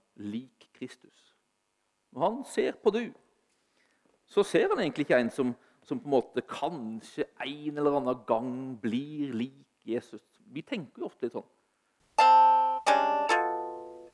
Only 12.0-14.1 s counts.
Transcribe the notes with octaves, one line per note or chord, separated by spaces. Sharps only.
C4 F5 A5
G3 G#3 C#4 D4
B2 F4 A4